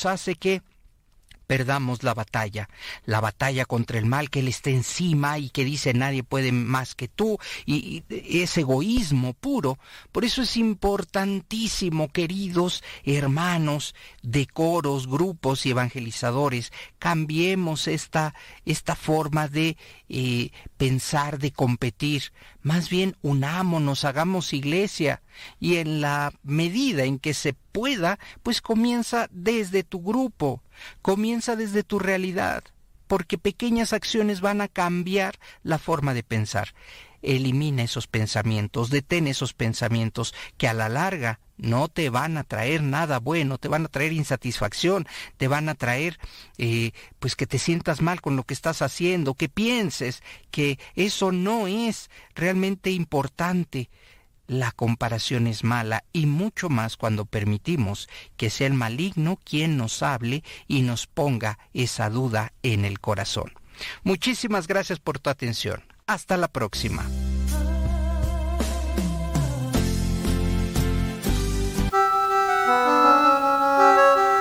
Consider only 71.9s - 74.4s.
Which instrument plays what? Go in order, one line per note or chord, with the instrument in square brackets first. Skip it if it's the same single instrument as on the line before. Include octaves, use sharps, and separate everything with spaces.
[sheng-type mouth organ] G4 [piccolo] E6
[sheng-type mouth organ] G4
G4
F#5
[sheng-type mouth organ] B3 [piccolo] E6
[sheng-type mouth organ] D4
C#4
C#4
[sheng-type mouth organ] C#4 [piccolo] E6
[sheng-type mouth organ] C#4
[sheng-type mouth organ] G4 [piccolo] E6
[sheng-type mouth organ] C#5
G4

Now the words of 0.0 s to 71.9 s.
hace que perdamos la batalla, la batalla contra el mal que él está encima y que dice nadie puede más que tú y, y es egoísmo puro. Por eso es importantísimo, queridos hermanos de coros, grupos y evangelizadores, cambiemos esta, esta forma de eh, pensar, de competir. Más bien unámonos, hagamos iglesia y en la medida en que se pueda, pues comienza desde tu grupo, comienza desde tu realidad, porque pequeñas acciones van a cambiar la forma de pensar. Elimina esos pensamientos, detén esos pensamientos que a la larga no te van a traer nada bueno, te van a traer insatisfacción, te van a traer eh, pues que te sientas mal con lo que estás haciendo, que pienses que eso no es realmente importante la comparación es mala y mucho más cuando permitimos que sea el maligno quien nos hable y nos ponga esa duda en el corazón. Muchísimas gracias por tu atención. Hasta la próxima.